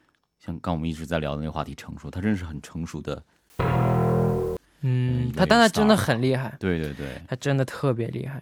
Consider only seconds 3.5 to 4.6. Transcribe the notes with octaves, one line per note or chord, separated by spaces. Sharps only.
E1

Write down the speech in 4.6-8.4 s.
嗯嗯，他但他真的很厉害，对对对，他真的特别厉害。